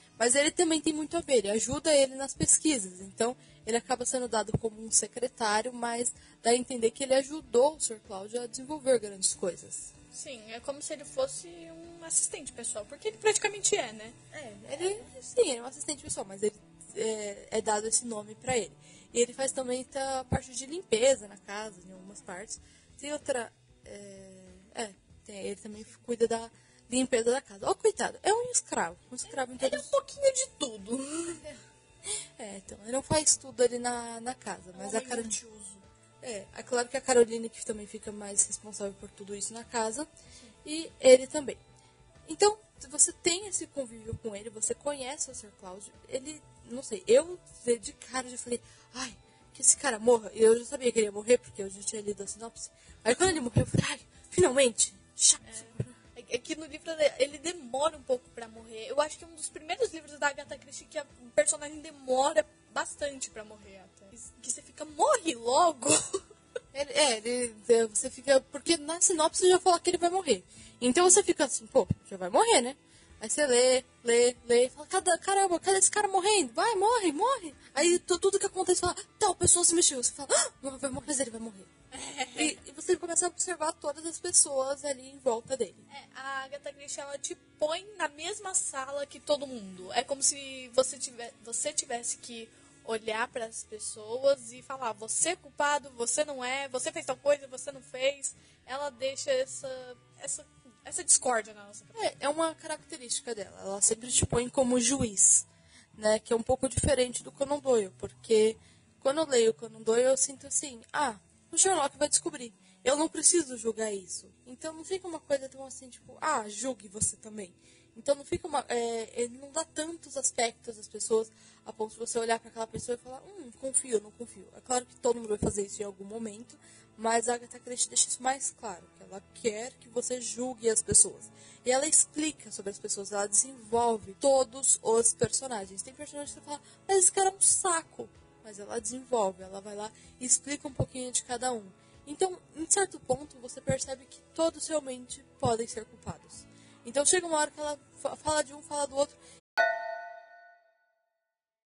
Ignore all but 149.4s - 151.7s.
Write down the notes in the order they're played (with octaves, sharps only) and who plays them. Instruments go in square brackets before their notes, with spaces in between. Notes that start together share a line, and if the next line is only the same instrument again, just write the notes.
[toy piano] E5 F5 A5 [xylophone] F#6